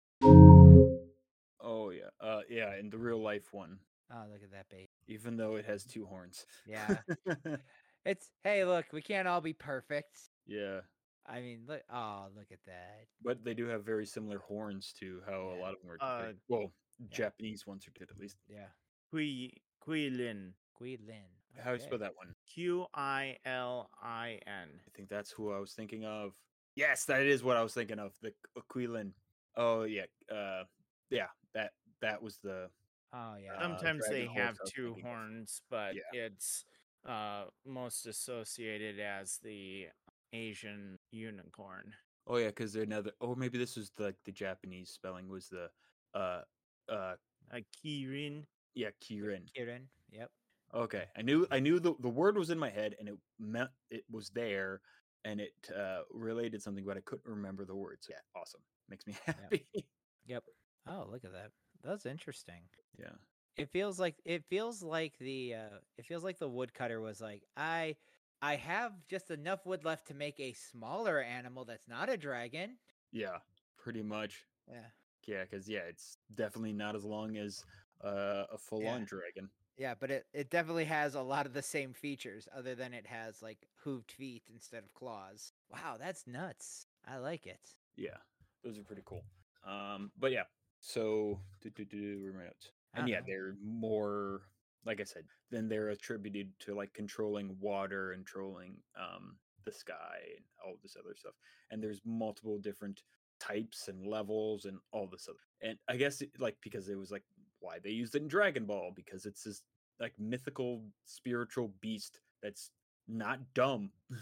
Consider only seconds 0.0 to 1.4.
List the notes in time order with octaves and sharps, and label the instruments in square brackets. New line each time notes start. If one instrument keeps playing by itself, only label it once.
[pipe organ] F2 C#3 F3 D#4